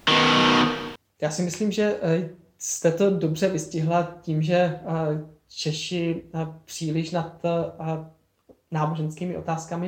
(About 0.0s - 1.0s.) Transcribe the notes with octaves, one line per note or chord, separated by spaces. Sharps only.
B2 D#3